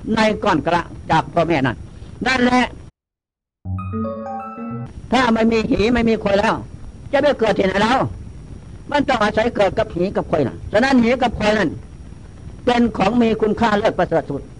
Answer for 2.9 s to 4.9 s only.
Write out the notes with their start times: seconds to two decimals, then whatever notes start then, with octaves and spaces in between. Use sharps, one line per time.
3.65 F#2
3.78 D#6
3.93 A3
4.04 C#5
4.26 G5
4.40 E6
4.57 A#3
4.70 B2